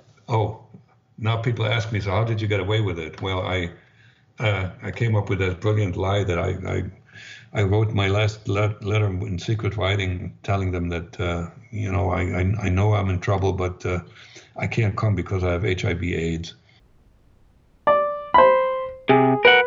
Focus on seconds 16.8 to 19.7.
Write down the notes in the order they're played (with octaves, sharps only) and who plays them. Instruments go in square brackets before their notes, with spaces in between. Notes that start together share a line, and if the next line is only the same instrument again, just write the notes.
[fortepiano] D5
C5 B5
[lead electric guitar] C3 [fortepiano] G#4
[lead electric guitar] A#4 F#5 [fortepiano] B4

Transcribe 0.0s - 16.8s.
Oh, now people ask me, so how did you get away with it? Well, I uh, I came up with that brilliant lie that I I, I wrote my last le- letter in secret writing, telling them that uh, you know I, I, I know I'm in trouble, but uh, I can't come because I have HIV/AIDS,